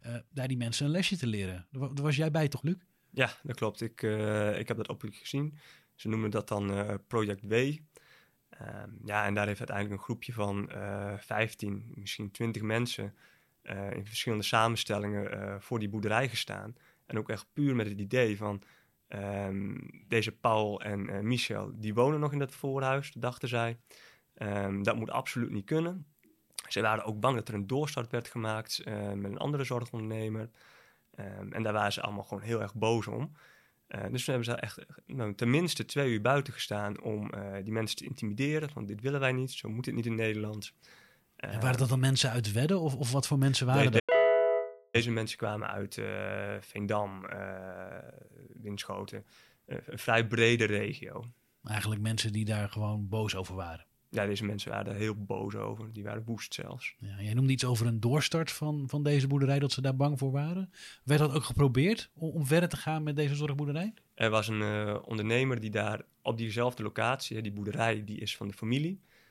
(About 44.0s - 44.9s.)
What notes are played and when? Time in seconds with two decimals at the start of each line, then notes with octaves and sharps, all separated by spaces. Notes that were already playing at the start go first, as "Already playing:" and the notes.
44.09 B4
44.12 E5
44.14 G#4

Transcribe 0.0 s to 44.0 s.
daar die mensen een lesje te leren. Daar was jij bij toch, Luc? Ja, dat klopt. Ik, ik heb dat op gezien. Ze noemen dat dan Project W. Um, ja, en daar heeft uiteindelijk een groepje van 15, misschien 20 mensen uh, in verschillende samenstellingen uh, voor die boerderij gestaan. En ook echt puur met het idee van um, deze Paul en uh, Michel, die wonen nog in dat voorhuis, dachten zij. Um, dat moet absoluut niet kunnen. Ze waren ook bang dat er een doorstart werd gemaakt met een andere zorgondernemer. Um, en daar waren ze allemaal gewoon heel erg boos om. dus toen hebben ze echt nou, tenminste twee uur buiten gestaan om die mensen te intimideren. Want dit willen wij niet, zo moet het niet in Nederland. En waren dat dan mensen uit Wedden of, of wat voor mensen waren nee, dat?